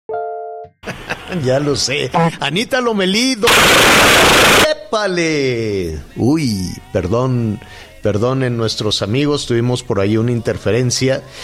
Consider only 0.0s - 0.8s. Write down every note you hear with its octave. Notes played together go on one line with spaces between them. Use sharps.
A4 D#5 F5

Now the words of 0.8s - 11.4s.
Ya lo sé. Anita Lomelí. ¡Épale! Uy, perdón, perdonen nuestros amigos, tuvimos por ahí una interferencia.